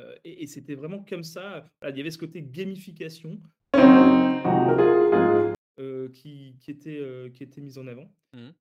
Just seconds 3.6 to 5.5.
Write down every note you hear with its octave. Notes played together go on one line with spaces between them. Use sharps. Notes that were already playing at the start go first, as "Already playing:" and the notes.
C#4
F#2 C#3 F#3 C4 D#4
F2 C3 F3 G#3 D#4 F#4
A#4
F4 G#4
G#2 F3 G#3 F4 G#4